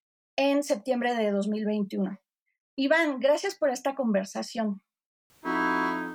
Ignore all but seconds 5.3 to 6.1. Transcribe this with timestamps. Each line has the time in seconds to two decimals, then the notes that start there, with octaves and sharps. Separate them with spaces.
5.45 F2 D#4 E4 F#4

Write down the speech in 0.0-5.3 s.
en septiembre de 2021. Iván, gracias por esta conversación.